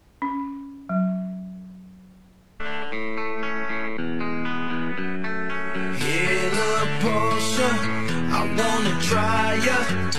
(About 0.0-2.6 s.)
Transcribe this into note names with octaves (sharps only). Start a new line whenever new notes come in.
C#4
F#3